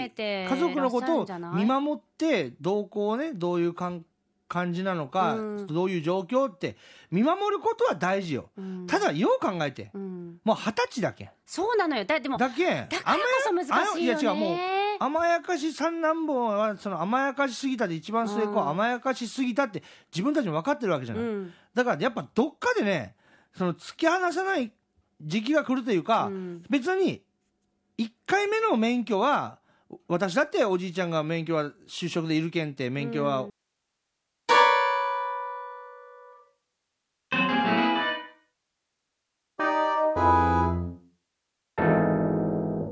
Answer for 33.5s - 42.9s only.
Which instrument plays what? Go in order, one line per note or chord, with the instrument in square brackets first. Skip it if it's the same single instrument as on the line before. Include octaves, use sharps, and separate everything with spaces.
[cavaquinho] A#4 B4 C#5 D5
[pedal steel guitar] F#3 C4 C5
G3 A#3 C4 G#4
F#3 A3 A#3 E4 G#4
A#3 C4 E4 G#4 B4
D#4 B4 D5
[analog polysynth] D#4 [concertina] G4 D5
[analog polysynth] F2 [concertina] E4 G#4 B4
[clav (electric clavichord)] G#1 E2 D#4 A4 F5 A5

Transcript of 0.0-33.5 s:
家族のことを見守って動向をねどういう感感じなのか、うん。どういう状況って見守ることは大事よ、うん。ただよう考えて、うん。もう二十歳だけ。んそうなのよ。だでもだけ。んだからこそ難しいよね。いや違うもう甘やかし三男坊はその甘やかしすぎたで一番末っ子は甘やかしすぎたって自分たちも分かってるわけじゃない、うん。だからやっぱどっかでねその突き放さない時期が来るというか、うん。別に 1回目の免許は、私だっておじいちゃんが免許は就職でいるけんって、免許は